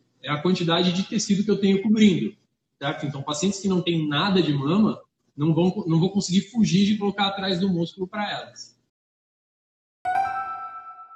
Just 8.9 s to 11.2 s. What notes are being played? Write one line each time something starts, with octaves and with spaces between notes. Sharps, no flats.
F#5
G5
E6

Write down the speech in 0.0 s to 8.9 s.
é a quantidade de tecido que eu tenho cobrindo certo? Então, pacientes que não têm nada de mama não vão, não vão conseguir fugir de colocar atrás do músculo para elas.